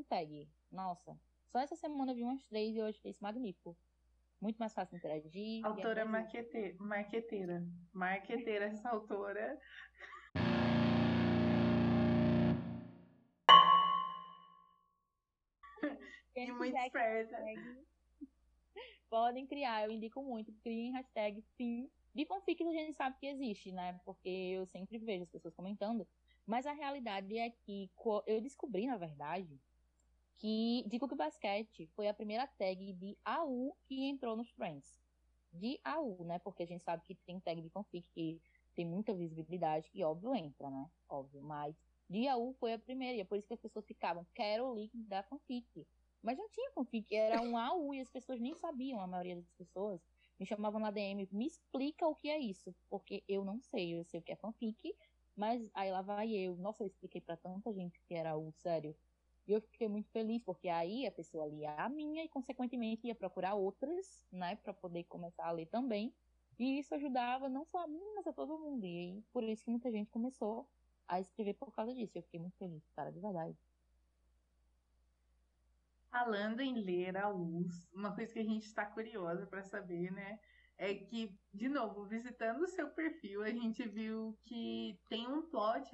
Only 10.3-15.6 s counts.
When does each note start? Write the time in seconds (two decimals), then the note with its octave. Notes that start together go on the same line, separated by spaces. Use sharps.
10.36 F2 A#2
13.49 C6 C#6